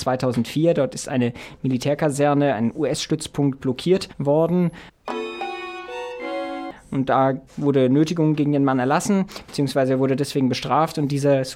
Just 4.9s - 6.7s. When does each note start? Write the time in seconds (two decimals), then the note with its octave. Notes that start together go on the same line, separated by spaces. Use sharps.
5.08 B3 C#4 F4 A4 C#6 D#6
5.41 F#4 G5
5.88 B4 A5 A#5
6.20 C#4 E4 F#5 G#5 C6 C7